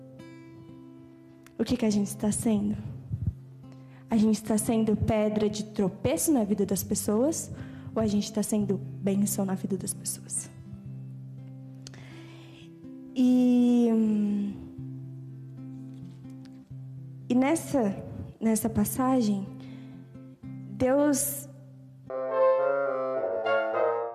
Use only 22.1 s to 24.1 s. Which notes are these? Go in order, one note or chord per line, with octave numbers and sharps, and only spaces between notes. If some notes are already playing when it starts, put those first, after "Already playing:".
Already playing: C3
A4 C5
C#3
C3
A2
F#2
A2
A2 C#5 F5
A#2 C5 D#5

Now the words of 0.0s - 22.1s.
O que, que a gente está sendo? A gente está sendo pedra de tropeço na vida das pessoas ou a gente está sendo bênção na vida das pessoas? E, e nessa, nessa passagem, Deus